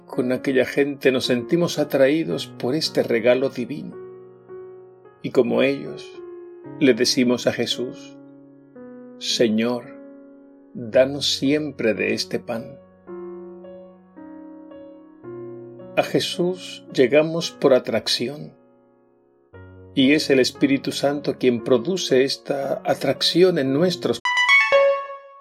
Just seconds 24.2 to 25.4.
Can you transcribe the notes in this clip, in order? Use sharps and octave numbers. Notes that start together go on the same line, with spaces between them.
B5
B5
C#6
A5
C#5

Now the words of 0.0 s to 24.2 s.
con aquella gente nos sentimos atraídos por este regalo divino. Y como ellos, le decimos a Jesús, Señor, danos siempre de este pan. A Jesús llegamos por atracción y es el Espíritu Santo quien produce esta atracción en nuestros